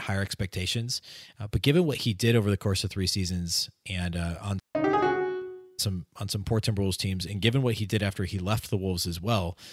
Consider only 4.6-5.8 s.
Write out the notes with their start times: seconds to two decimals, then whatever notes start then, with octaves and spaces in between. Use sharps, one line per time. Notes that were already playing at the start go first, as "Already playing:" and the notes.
4.75 D#4
4.84 G4
4.93 G#4
5.02 F#4